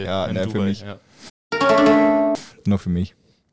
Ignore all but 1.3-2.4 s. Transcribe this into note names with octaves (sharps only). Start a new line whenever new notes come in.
A#4
C#4
A3
D4
A3